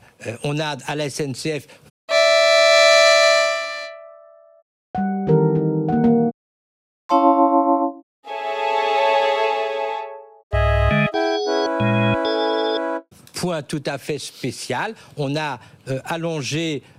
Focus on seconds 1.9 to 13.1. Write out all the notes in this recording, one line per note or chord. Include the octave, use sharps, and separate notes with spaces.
D5 E5
G3 F#5
D#3 E3 C4 G4 A4 A#4
D#4
A#3 F#5
A#3
C#4 E4 C#5 F5 A5 C6
G#4 A4 C#5 E5 G#5 A5
C2 G#2 G#4 D#5 E5
D3 G#3
E4 G#4 F#5 G5
C#4 E4 B4
A#2 G#3
A4 G#5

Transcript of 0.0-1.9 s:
on a à la SNCF